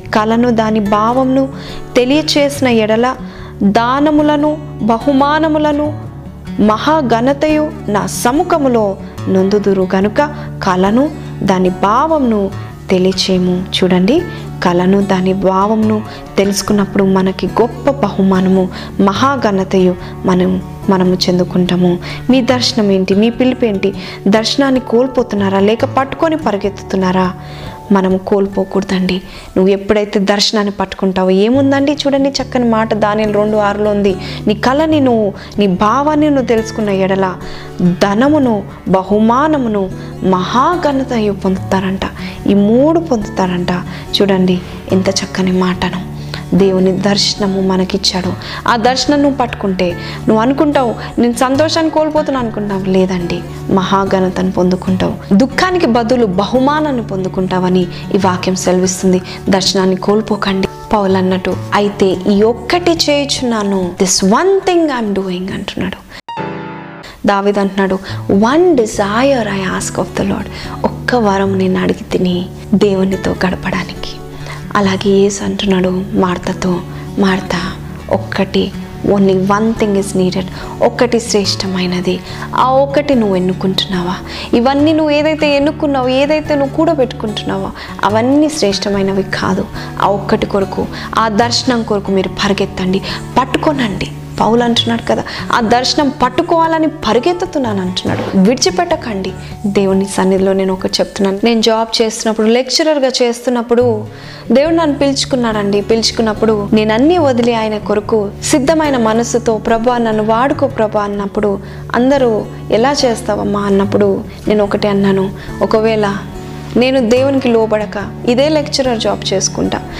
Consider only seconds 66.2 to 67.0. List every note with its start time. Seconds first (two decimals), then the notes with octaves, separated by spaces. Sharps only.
66.29 A#5
66.37 F#2 C#3 E3 G3 A5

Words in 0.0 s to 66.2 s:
కళను దాని భావంను తెలియచేసిన ఎడల దానములను బహుమానములను మహాఘనతయు నా సముఖములో నొందుదురు గనుక కళను దాని భావంను తెలియచేయము. చూడండి కళను దాని భావంను తెలుసుకున్నప్పుడు మనకి గొప్ప బహుమానము మహాఘనతయు మనం మనము చెందుకుంటాము. మీ దర్శనం ఏంటి? మీ పిలుపు ఏంటి? దర్శనాన్ని కోల్పోతున్నారా? లేక పట్టుకొని పరిగెత్తుతున్నారా? మనము కోల్పోకూడదండి. నువ్వు ఎప్పుడైతే దర్శనాన్ని పట్టుకుంటావో ఏముందండి? చూడండి చక్కని మాట దాని రెండు ఆరులో ఉంది. నీ కళని నువ్వు నీ భావాన్ని నువ్వు తెలుసుకున్న ఎడల ధనమును బహుమానమును మహాఘనత పొందుతారంట. ఈ మూడు పొందుతారంట. చూడండి ఎంత చక్కని మాటను. దేవుని దర్శనము మనకిచ్చాడు. ఆ దర్శనం నువ్వు పట్టుకుంటే నువ్వు అనుకుంటావు నేను సంతోషాన్ని కోల్పోతున్నాను అనుకుంటావు లేదండి మహాఘనతను పొందుకుంటావు. దుఃఖానికి బదులు బహుమానాన్ని పొందుకుంటావని ఈ వాక్యం సెలవిస్తుంది. దర్శనాన్ని కోల్పోకండి. పౌల్ అన్నట్టు అయితే ఈ ఒక్కటి చేయుచున్నాను this one thing I'm doing అంటున్నాడు.